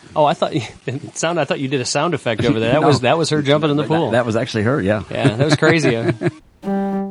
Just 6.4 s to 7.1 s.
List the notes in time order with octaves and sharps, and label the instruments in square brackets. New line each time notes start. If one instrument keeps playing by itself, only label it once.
[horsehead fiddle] G3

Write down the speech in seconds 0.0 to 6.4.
Oh, I thought it sound. I thought you did a sound effect over there. That No. was that was her jumping in the pool. That, that was actually her. Yeah. yeah, that was crazy.